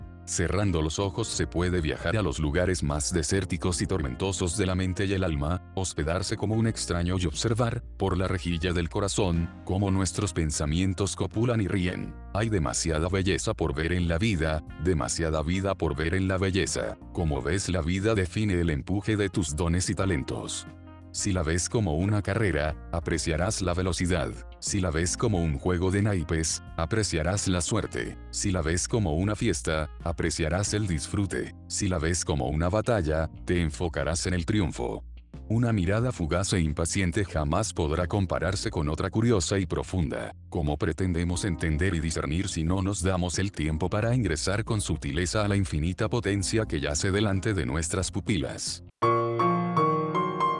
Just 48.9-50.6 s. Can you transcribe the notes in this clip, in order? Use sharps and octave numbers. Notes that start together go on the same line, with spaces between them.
A#2 C#6
F3 C#6
D#3 C#6
F#3 C6
C6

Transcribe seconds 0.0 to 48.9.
Cerrando los ojos se puede viajar a los lugares más desérticos y tormentosos de la mente y el alma, hospedarse como un extraño y observar, por la rejilla del corazón, cómo nuestros pensamientos copulan y ríen. Hay demasiada belleza por ver en la vida, demasiada vida por ver en la belleza. Como ves la vida define el empuje de tus dones y talentos. Si la ves como una carrera, apreciarás la velocidad. Si la ves como un juego de naipes, apreciarás la suerte. Si la ves como una fiesta, apreciarás el disfrute. Si la ves como una batalla, te enfocarás en el triunfo. Una mirada fugaz e impaciente jamás podrá compararse con otra curiosa y profunda. ¿Cómo pretendemos entender y discernir si no nos damos el tiempo para ingresar con sutileza a la infinita potencia que yace delante de nuestras pupilas?